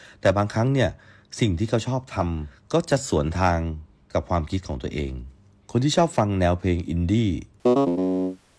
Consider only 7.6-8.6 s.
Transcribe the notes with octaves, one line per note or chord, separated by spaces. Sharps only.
B2
C#3
F2
F#2